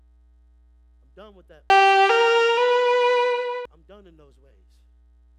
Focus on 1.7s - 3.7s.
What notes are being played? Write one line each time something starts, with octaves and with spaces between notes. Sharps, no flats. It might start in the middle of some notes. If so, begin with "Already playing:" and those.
Already playing: G4
A#4
B4